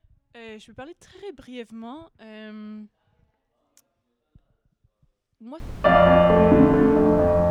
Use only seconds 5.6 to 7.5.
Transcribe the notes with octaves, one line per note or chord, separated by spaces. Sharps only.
F2 D5 F5
F2
A3
D3
A3
F2
F2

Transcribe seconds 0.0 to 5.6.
je peux parler très brièvement moi,